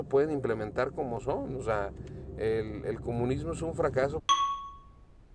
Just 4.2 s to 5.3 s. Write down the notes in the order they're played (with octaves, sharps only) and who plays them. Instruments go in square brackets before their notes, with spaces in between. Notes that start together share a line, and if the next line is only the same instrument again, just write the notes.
[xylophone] C#6